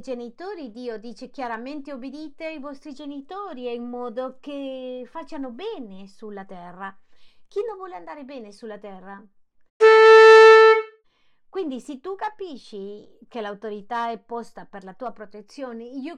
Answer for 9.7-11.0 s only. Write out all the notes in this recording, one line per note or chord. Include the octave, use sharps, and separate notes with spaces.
A4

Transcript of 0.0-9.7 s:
genitori, Dio dice chiaramente obbedite ai vostri genitori in modo che facciano bene sulla terra. Chi non vuole andare bene sulla terra?